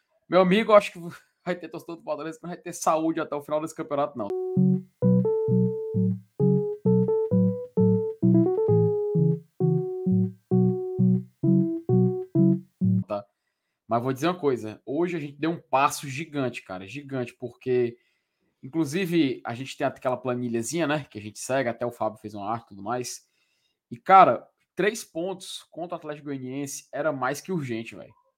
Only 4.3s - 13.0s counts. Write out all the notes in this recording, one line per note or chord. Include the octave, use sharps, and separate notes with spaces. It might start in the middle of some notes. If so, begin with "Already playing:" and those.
Already playing: F#4
C#3 F#3
B2 F#3 B4
A4
B2 F#3
A2 F#3
C#3 F#3 G#4
B2 F#3 A4
A4
A2 F#3 B4
A2 F#3 A4
B2 F#3 E4
E4
F#4
A4
A2 E3 G#4
C#3 E3
C#3 E3 F#4
A2 F#3
B2 F#3 F#4
B2 F#3
C#3 F#3 E4
B2 F#3 F#4
C#3 F#3 E4
A2 F#3